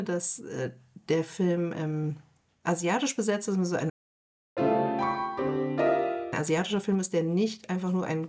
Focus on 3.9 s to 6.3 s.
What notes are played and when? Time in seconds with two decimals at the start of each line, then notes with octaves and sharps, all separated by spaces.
4.57 C#3 G3 A3 F4 C5
4.99 G5 B5 C#6
5.37 D3 C4 G4
5.78 F4 G4 A#4 D#5 E5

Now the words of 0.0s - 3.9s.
dass äh, der Film ähm, asiatisch besetzt ist, also ein